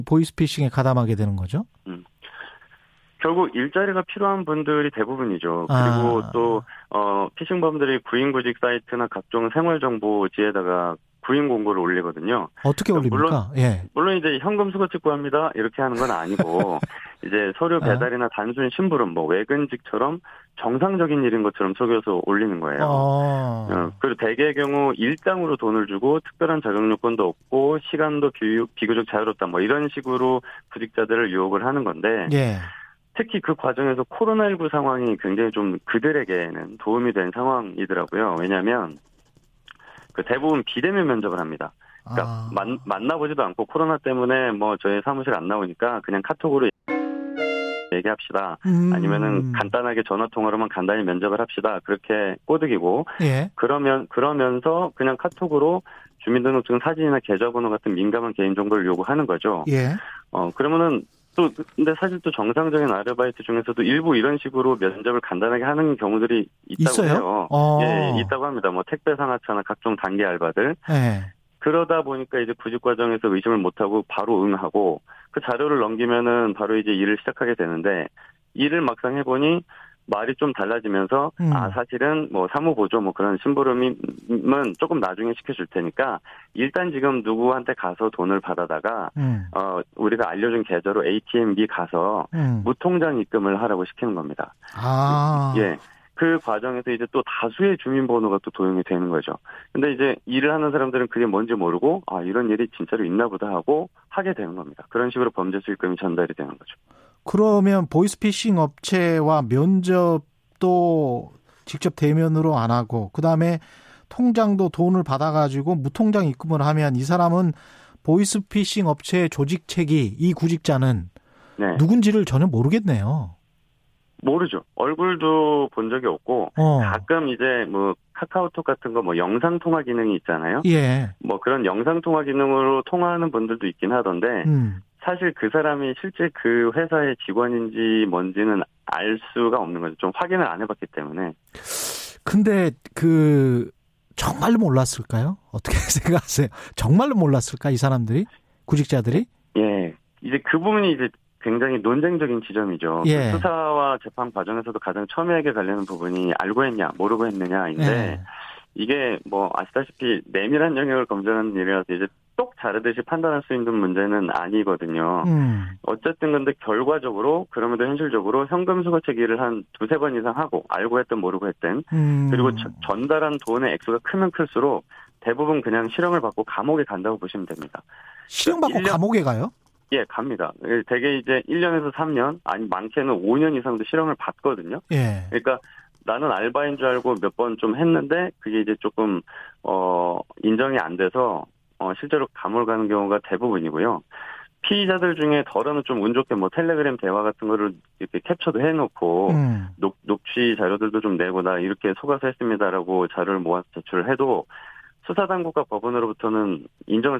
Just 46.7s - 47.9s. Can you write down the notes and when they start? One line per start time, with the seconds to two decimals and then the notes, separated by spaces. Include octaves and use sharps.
46.88 C#4 D#4 B4 F#5
47.38 A#4 D#5 F5 C7